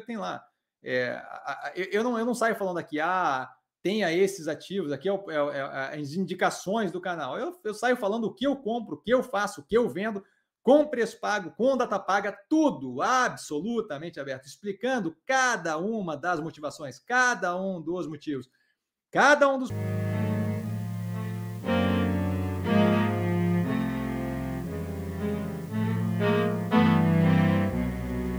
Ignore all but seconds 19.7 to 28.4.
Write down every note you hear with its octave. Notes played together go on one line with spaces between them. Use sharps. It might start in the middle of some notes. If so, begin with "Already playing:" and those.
Already playing: G#2 D#3 F#3
A3
A2 F3 G#3
A3
F#2 D3 F#3 A#3 C4
G#2 F3 G#3 A#3
C2 C3 F3 A3
F2 C#3 E3 G3 G#3
G#3
A2 F3 A3
G#3 A#3
G2 E3 G3 A3 B3
A#3 C4
C2 B2 F#3